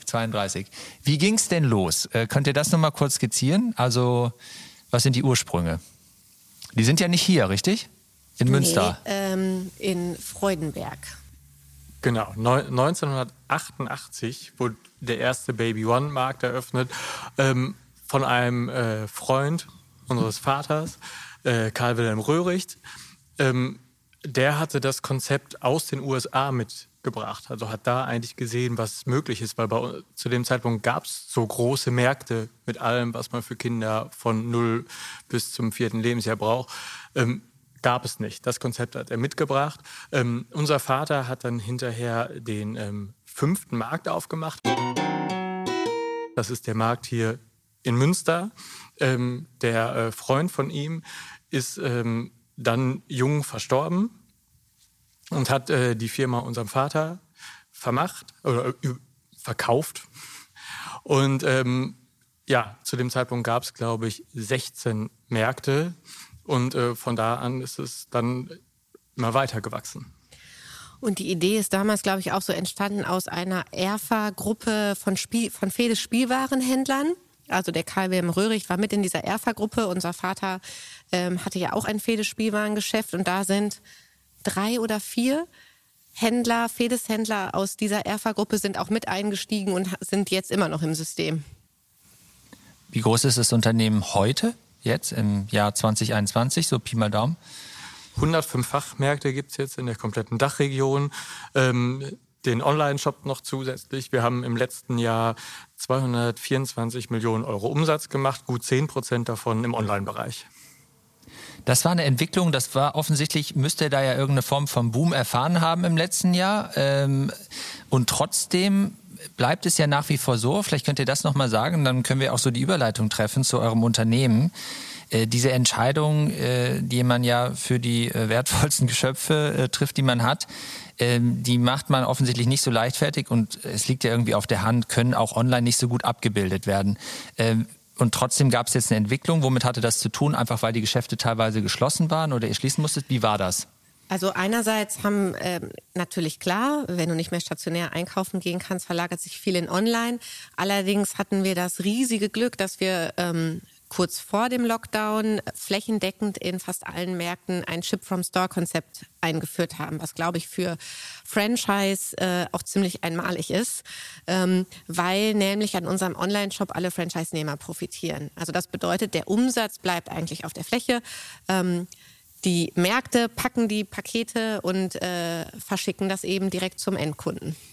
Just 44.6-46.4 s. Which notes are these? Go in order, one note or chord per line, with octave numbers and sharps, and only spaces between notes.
C4 E4 F#4 G4 C5
B2 F#4 A#5
D#3 F#3 C4 D4
F#3
E4 F#4
A#4